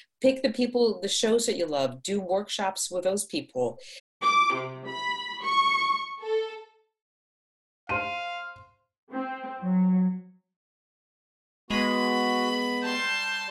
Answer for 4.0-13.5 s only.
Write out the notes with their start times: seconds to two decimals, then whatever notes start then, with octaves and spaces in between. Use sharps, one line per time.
4.23 D6
4.54 C3
4.86 B5
5.43 C#6
6.22 A4
7.89 C5 F5 C6 D#7
9.13 C4
9.62 F#3
11.70 G#3 B3 F#4 B5
12.83 G3 A5 C6 G6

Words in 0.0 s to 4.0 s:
Pick the people, the shows that you love. Do workshops with those people.